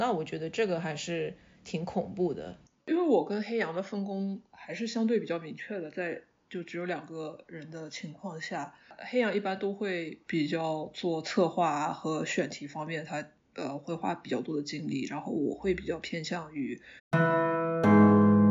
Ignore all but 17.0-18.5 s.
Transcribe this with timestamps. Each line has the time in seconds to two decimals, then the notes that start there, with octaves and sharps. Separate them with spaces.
17.13 E3
17.83 G#2